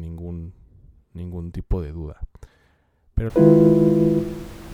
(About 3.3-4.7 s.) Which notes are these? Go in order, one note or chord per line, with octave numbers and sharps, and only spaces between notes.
D#3 G#3 E4 F4 B4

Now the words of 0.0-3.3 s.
ningún ningún tipo de duda. Pero